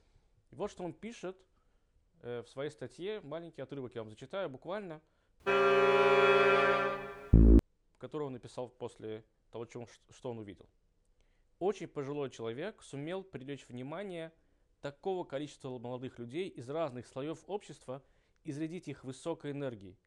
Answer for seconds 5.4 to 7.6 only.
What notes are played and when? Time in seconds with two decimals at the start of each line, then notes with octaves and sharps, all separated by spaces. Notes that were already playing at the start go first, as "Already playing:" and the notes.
5.47 E2 C#3 G3
7.33 A1